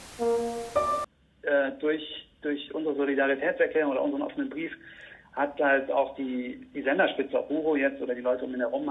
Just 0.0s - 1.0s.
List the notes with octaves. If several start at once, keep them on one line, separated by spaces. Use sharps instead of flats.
A#3
D5 D6